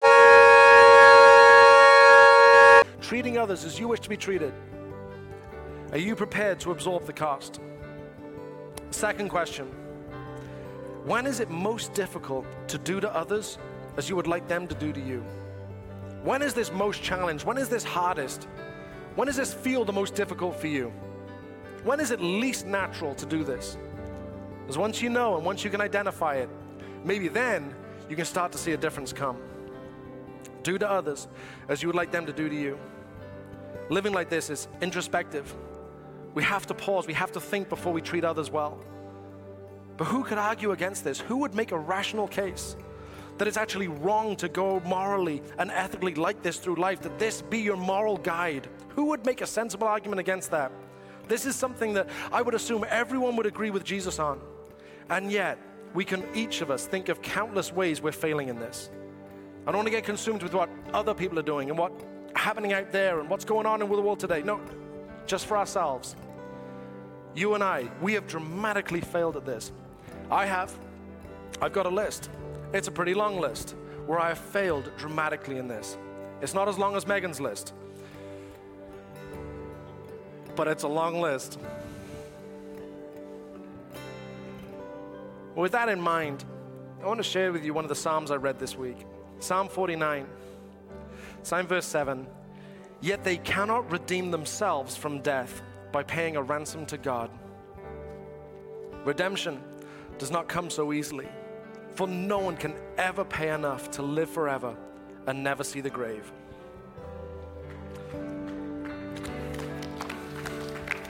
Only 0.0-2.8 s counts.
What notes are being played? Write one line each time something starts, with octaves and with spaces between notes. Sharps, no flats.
A#4 C#5 G#5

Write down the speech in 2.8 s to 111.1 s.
treating others as you wish to be treated. Are you prepared to absorb the cost? Second question When is it most difficult to do to others as you would like them to do to you? When is this most challenged? When is this hardest? When does this feel the most difficult for you? When is it least natural to do this? Because once you know and once you can identify it, maybe then you can start to see a difference come. Do to others as you would like them to do to you. Living like this is introspective. We have to pause, we have to think before we treat others well. But who could argue against this? Who would make a rational case that it's actually wrong to go morally and ethically like this through life, that this be your moral guide? Who would make a sensible argument against that? This is something that I would assume everyone would agree with Jesus on. And yet, we can each of us think of countless ways we're failing in this. I don't want to get consumed with what other people are doing and what's happening out there and what's going on in the world today. No, just for ourselves. You and I, we have dramatically failed at this. I have. I've got a list. It's a pretty long list where I have failed dramatically in this. It's not as long as Megan's list, but it's a long list. With that in mind, I want to share with you one of the Psalms I read this week Psalm 49, Psalm verse 7. Yet they cannot redeem themselves from death by paying a ransom to God. Redemption does not come so easily, for no one can ever pay enough to live forever and never see the grave.